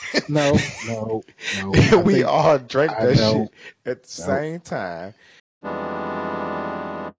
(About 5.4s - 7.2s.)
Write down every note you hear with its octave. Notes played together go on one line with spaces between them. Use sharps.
F2 E3 G3 G#3 B3 D4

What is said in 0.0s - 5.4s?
No, no, no. We think- all drank that shit at the same time,